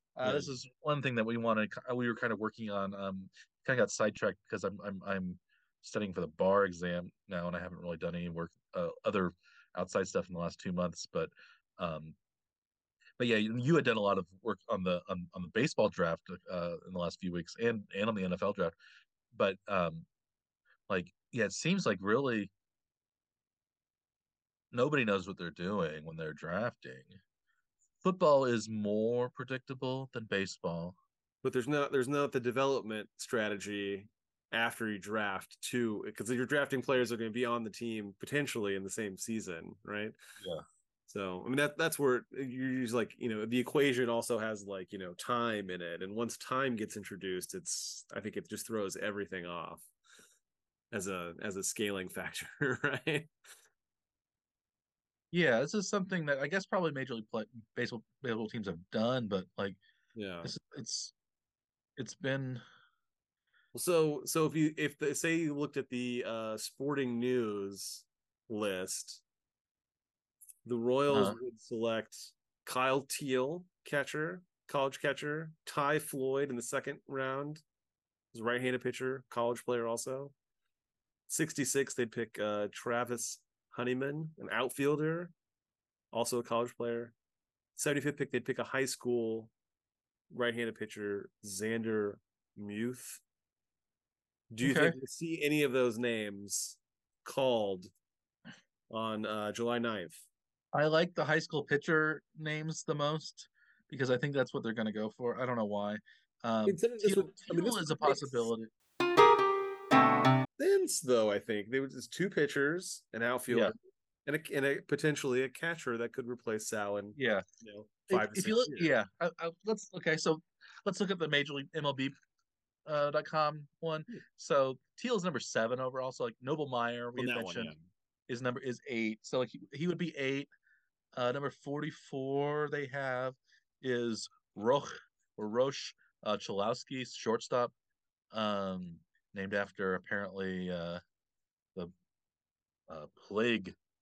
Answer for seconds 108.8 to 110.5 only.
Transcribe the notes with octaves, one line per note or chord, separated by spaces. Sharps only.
F4
G4 G#4 A#4 G#5
G4
B2 D3 A3 B3 C4
C3